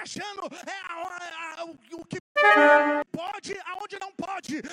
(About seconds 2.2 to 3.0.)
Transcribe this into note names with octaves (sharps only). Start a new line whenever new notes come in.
D5
G#4
D#5
D4